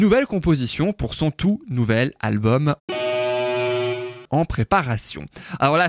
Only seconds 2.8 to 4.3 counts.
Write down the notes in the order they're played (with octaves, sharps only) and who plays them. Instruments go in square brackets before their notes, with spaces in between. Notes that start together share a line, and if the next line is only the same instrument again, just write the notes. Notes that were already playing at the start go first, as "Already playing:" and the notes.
[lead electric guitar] F#4 D#5